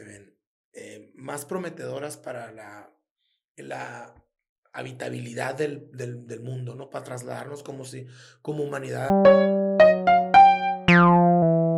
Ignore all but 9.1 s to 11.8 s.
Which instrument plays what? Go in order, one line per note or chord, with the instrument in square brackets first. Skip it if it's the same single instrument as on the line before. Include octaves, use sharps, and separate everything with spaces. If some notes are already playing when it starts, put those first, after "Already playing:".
Already playing: [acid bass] G3
[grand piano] C#5
[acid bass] F#3 [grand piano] D#5
[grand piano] F5
G5
[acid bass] F3
E3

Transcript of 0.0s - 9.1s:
ven eh, más prometedoras para la, la habitabilidad del, del, mundo, ¿no? Para trasladarnos como si, como humanidad